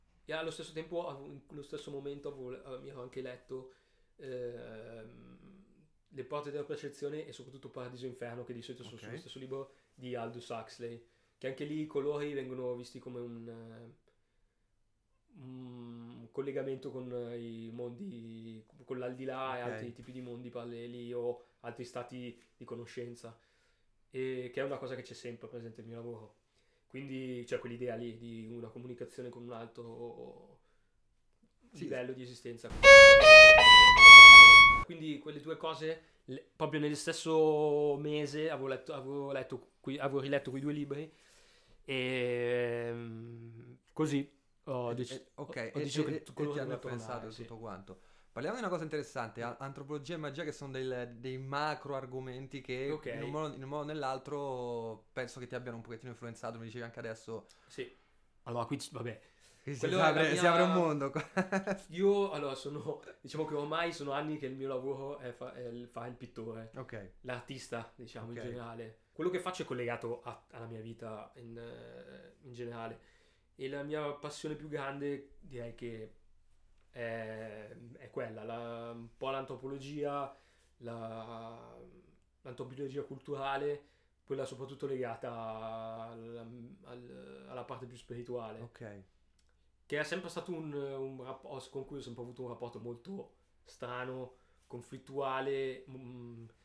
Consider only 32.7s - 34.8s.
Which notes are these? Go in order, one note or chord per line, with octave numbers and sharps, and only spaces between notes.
C#5
D#5
B5
C#6